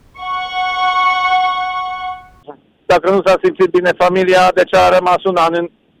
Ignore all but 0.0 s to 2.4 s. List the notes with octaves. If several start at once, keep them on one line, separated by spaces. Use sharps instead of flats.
F#5 C#6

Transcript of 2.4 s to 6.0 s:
dacă nu s-a simțit bine familia, de ce a rămas un an în...